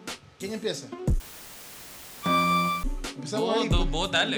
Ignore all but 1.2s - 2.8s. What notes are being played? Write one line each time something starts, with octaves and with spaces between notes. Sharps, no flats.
F2 D6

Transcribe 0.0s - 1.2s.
¿Quién empieza?